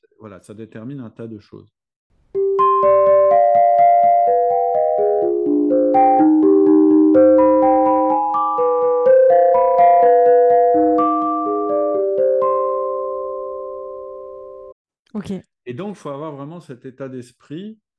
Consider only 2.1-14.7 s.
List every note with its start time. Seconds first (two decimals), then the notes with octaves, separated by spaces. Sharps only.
2.35 G4
2.59 C6
2.83 D5
3.06 D5
3.31 F5
3.55 F5
3.79 F5
4.03 F5
4.27 B4
4.50 G5
4.74 D#5
4.98 G#4
5.22 F4
5.46 D4
5.70 C5
5.94 G5
6.19 D#4
6.43 G4
6.66 D#4
6.91 D#4
7.15 C5
7.38 B5
7.62 G5
7.86 B5
8.10 G#5
8.34 D6
8.58 B4
8.82 B4
9.06 C5
9.30 F5
9.54 B5
9.78 F5
10.02 B4
10.26 B4
10.50 F5
10.74 D#4
10.98 D6
11.22 D6
11.46 G#4
11.69 D5
11.94 G4
12.18 C5
12.42 C6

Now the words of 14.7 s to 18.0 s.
Ok. Et donc, il faut avoir vraiment cet état d'esprit